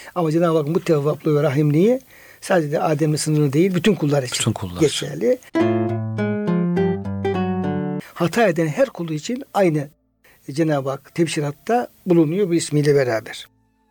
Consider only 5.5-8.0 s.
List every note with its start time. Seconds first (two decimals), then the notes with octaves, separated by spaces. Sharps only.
5.55 E4
5.60 A2 F4
5.89 A2
6.18 G#3
6.47 F3
6.77 G2 G4
7.05 G2
7.25 G4
7.34 F#3 F#4
7.64 D3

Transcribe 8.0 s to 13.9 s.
Hata eden her kulu için aynı Cenab-ı Hak tebşiratta bulunuyor bu ismiyle beraber.